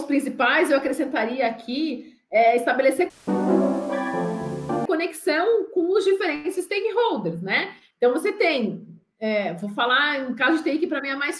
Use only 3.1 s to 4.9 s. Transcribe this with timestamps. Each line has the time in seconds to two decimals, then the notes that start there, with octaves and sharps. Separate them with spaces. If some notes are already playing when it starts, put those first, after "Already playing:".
3.27 G3 B3 D4 D#4 F#4
3.47 C4 C#4 E4 D5
3.89 C#5 G5 B5 D6 G#6 A6
4.13 F3 A3 C4
4.41 D2
4.69 A#3 D4 F4 D5 G5